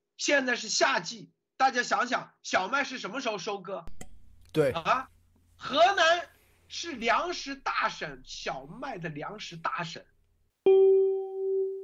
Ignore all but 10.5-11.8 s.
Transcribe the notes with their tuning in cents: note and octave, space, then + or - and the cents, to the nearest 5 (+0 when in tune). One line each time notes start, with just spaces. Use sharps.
G4 -30